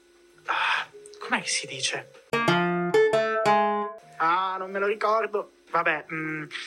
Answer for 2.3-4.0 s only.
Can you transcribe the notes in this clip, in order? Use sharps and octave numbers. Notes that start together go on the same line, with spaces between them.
A#3
F3
A4
A3
G#3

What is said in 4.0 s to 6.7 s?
Ah, non me lo ricordo. Vabbè, mh,